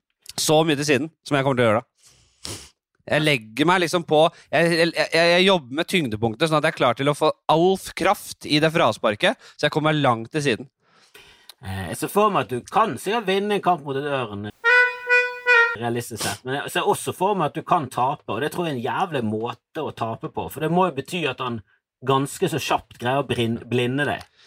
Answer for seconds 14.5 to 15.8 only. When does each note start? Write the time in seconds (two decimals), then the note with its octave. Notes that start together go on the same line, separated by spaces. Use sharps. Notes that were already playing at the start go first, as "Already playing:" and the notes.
14.64 A#4
14.69 B4
15.09 B4
15.47 B4
15.54 A#4